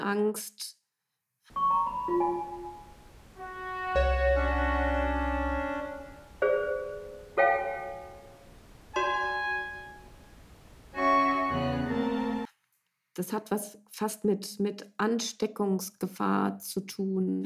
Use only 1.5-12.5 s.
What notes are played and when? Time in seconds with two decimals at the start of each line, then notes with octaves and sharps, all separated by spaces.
1.56 C#6
1.71 A#5
1.87 B5
2.08 F4
2.20 G#5
3.37 F#4
3.95 C2 C#5 E7
4.36 C#4 D4
6.42 G#4 B4 C5 D5
7.37 F#4 A4 C#5 F5 G5 G#5
8.96 F#4 D5 G#5 C6
10.95 C#4 F#4 E5 G#5 C#6
11.48 E2 C#3 B3 G#4 F#6
11.86 A3 A#3 C4 A#4 A5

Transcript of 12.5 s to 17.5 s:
das hat was fast mit, mit Ansteckungsgefahr zu tun.